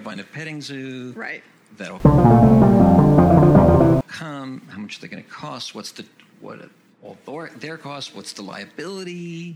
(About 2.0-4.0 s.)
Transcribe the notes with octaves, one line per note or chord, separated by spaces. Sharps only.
C2 D3
F3
A#2
A3
C2 A3
A#2 G3
F2
D3
F2 F3
E3
D3
F3
E2 G3
F3
C3
E3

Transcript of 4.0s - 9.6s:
come how much are they're going to cost what's the what all their, their costs what's the liability